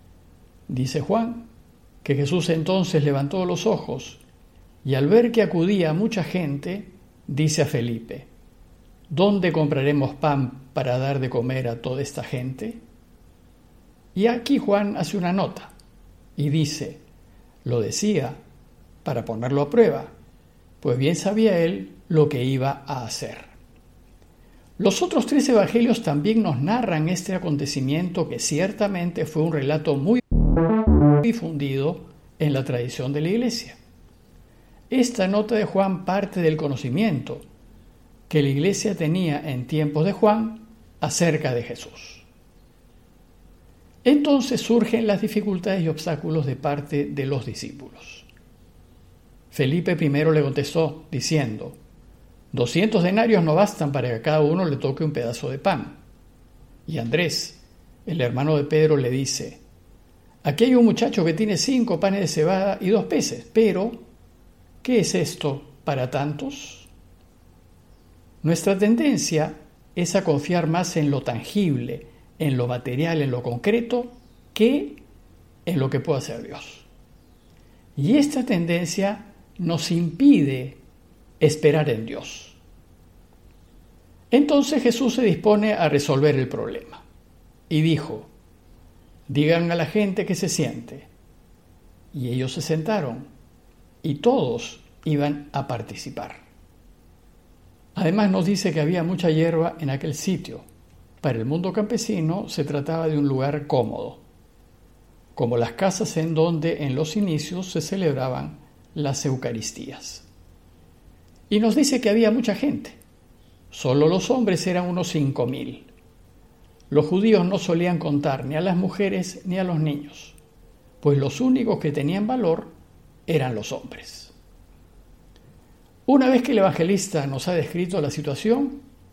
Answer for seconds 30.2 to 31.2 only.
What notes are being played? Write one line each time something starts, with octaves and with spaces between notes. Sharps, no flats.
D#1
E3
A3
D2
D3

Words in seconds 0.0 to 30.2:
Dice Juan que Jesús entonces levantó los ojos y al ver que acudía mucha gente, dice a Felipe, ¿dónde compraremos pan para dar de comer a toda esta gente? Y aquí Juan hace una nota y dice, lo decía para ponerlo a prueba, pues bien sabía él lo que iba a hacer. Los otros tres evangelios también nos narran este acontecimiento que ciertamente fue un relato muy